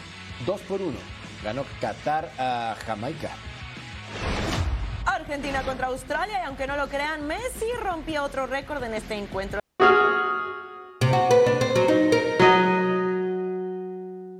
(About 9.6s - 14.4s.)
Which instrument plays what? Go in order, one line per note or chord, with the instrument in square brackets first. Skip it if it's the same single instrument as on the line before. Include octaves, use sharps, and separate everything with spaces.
[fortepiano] F#4 G#4 F6
[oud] C3
F#4
B4
D4
C4
F#3
D#4
A#4
[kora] F#3 D#5